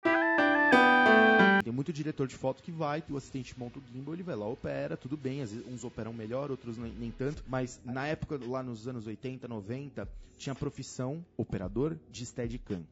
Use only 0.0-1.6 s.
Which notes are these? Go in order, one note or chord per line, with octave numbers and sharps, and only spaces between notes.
E4 G4
G5
A5
D4 G5
A5
B3 G5
A3
G3